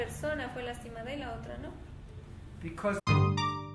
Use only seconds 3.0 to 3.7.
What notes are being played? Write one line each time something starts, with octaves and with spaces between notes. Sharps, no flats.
A1 G2 D3 G3 C6 D#6
A#5 D6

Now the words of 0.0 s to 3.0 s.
persona fue lastimada y la otra no? Because